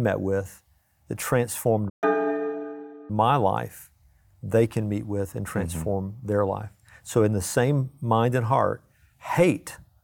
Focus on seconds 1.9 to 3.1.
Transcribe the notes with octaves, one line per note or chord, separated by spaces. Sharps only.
D4 A4 E5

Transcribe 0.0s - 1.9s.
met with that transformed